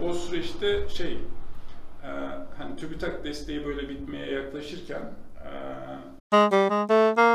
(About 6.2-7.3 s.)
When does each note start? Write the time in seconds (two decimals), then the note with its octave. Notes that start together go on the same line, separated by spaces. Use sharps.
6.33 G#3
6.52 G3
6.70 G#3
6.89 A3
7.17 A#3